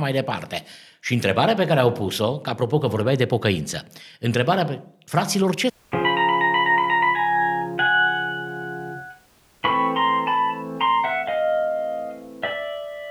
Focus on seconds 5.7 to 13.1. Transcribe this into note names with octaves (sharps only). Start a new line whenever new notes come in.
C#3 F3
B5
A#5
B5
A#5
B5
A#5
B5
A#5
B5
G#5 A#5
F#5 G#5
E3 A3 C4 B5 C#6
A#5 C6
A5 B5
A#5 C6
E5 F#5
D#5 F5
D5 E5